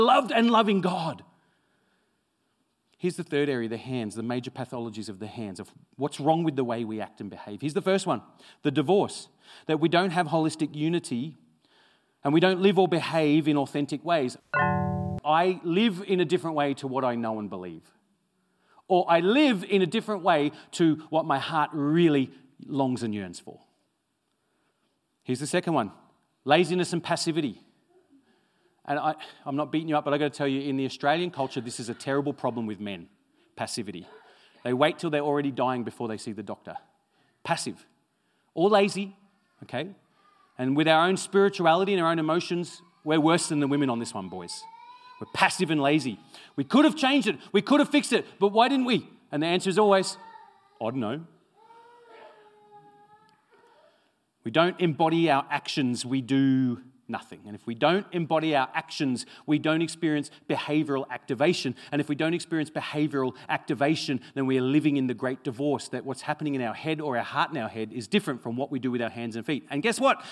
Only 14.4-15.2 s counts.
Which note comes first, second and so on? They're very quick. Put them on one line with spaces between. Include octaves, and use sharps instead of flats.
D3 G#2 F#3 F2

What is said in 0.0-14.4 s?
loved and loving God. Here's the third area the hands, the major pathologies of the hands, of what's wrong with the way we act and behave. Here's the first one the divorce, that we don't have holistic unity and we don't live or behave in authentic ways.